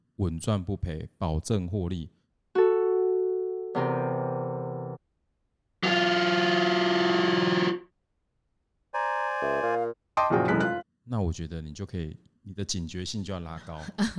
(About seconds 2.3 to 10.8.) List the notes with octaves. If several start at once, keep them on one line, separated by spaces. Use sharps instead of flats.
F#4 A4
E2 C3 A#4 G5
F#3 F4
C5 D5 G#5 A#5
C#2 E5
A#2 F5
D#5 G5 A5 C6 D6 D#6
F#1 A#2 F3 F#4 G#4 G5
F1 F#2 E3 G#3 F#6 B6
F4 F#6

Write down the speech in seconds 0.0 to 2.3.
稳赚不赔、保证获利，